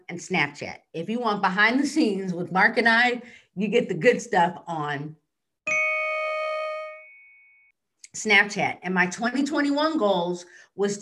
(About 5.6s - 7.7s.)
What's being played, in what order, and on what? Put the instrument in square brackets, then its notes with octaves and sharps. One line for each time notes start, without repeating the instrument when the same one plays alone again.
[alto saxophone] D#5 [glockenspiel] C#7 D#7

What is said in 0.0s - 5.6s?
and Snapchat. If you want behind the scenes with Mark and I, you get the good stuff on